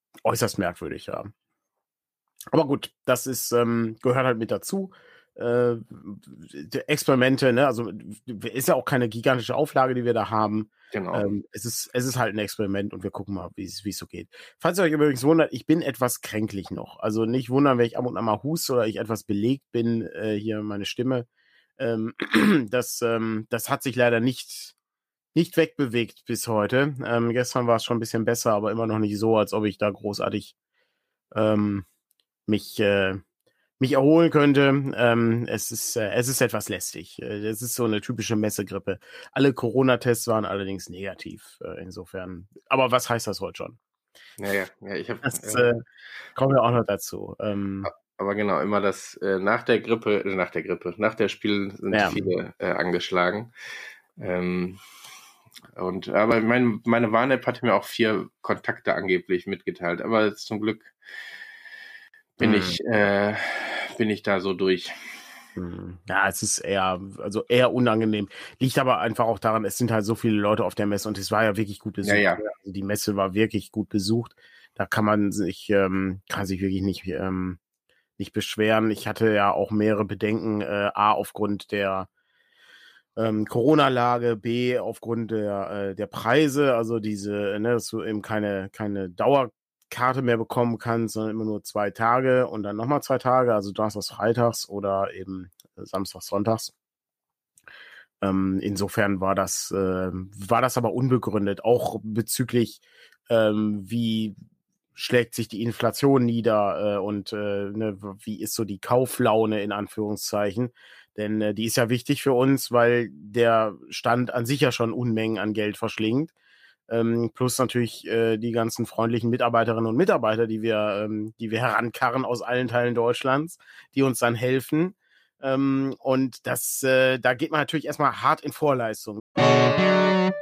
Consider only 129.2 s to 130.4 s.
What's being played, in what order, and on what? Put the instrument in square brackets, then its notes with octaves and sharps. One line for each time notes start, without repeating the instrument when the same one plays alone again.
[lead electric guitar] B2 F#4 [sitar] D3 G#3 [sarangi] C#5
[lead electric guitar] F#3 [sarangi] D5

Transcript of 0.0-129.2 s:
äußerst merkwürdig, ja. Aber gut, das ist ähm, gehört halt mit dazu. Äh, Experimente, ne, also ist ja auch keine gigantische Auflage, die wir da haben. Genau. Ähm, es ist es ist halt ein Experiment und wir gucken mal, wie es wie es so geht. Falls ihr euch übrigens wundert, ich bin etwas kränklich noch. Also nicht wundern, wenn ich ab und an mal huste oder ich etwas belegt bin äh, hier meine Stimme. Ähm, das ähm, das hat sich leider nicht nicht wegbewegt bis heute. Ähm, gestern war es schon ein bisschen besser, aber immer noch nicht so, als ob ich da großartig ähm, mich, äh, mich erholen könnte. Ähm, es ist äh, es ist etwas lästig. Äh, es ist so eine typische Messegrippe. Alle Corona-Tests waren allerdings negativ. Äh, insofern. Aber was heißt das heute schon? Ja, ja, ja ich habe. Das äh, kommen wir auch noch dazu. Ähm, aber genau, immer das äh, nach der Grippe, äh, nach der Grippe, nach der Spiel sind ja. viele äh, angeschlagen. Ähm, und aber mein, meine Warn-App hatte mir auch vier Kontakte angeblich mitgeteilt. Aber zum Glück bin hm. ich äh, bin ich da so durch. Hm. Ja, es ist eher, also eher unangenehm. Liegt aber einfach auch daran, es sind halt so viele Leute auf der Messe und es war ja wirklich gut besucht. Ja, ja. Also die Messe war wirklich gut besucht. Da kann man sich, ähm, kann sich wirklich nicht, ähm, nicht beschweren. Ich hatte ja auch mehrere Bedenken, äh, A, aufgrund der ähm, Corona-Lage, B, aufgrund der, äh, der Preise, also diese, ne, dass du eben keine, keine Dauerkarte mehr bekommen kannst, sondern immer nur zwei Tage und dann nochmal zwei Tage, also Donnerstags, Freitags oder eben Samstags, Sonntags. Ähm, insofern war das, äh, war das aber unbegründet, auch bezüglich, ähm, wie schlägt sich die Inflation nieder äh, und äh, ne, wie ist so die Kauflaune in Anführungszeichen. Denn äh, die ist ja wichtig für uns, weil der Stand an sich ja schon Unmengen an Geld verschlingt. Ähm, plus natürlich äh, die ganzen freundlichen Mitarbeiterinnen und Mitarbeiter, die wir, ähm, die wir herankarren aus allen Teilen Deutschlands, die uns dann helfen. Ähm, und das, äh, da geht man natürlich erstmal hart in Vorleistung.